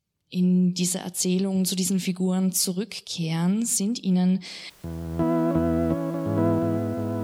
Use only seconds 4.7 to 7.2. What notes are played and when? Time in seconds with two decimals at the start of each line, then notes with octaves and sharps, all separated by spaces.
4.84 E2
5.19 E3 B3 E4
5.51 C#4
5.55 E2 B3 E4
5.90 E3 C#4
6.14 C#4
6.26 G#2
6.38 B3 E4
6.62 G#2
6.97 G#2